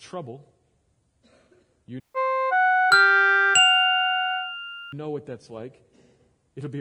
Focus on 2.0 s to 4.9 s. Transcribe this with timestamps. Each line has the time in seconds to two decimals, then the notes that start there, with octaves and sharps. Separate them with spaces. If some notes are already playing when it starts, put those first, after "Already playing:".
2.15 C5
2.51 F#5
2.92 G4 F6
3.55 F#5 F7